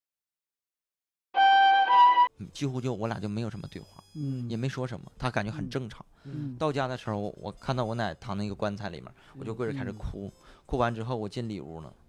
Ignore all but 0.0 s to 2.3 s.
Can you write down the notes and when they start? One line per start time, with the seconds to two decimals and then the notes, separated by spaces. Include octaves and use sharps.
1.36 G5
1.90 B5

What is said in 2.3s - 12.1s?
几乎就我俩就没有什么对话，嗯。也没说什么，他感觉很嗯正常。嗯。到家的时候，我我看到我奶躺那个棺材里面，我就跪着开始嗯。哭，哭完之后我进里屋了，